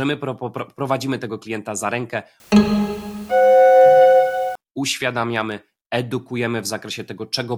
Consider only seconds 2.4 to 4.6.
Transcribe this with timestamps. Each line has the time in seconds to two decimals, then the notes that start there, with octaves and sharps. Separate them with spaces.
2.52 G#3 G#4
3.31 C5 F#5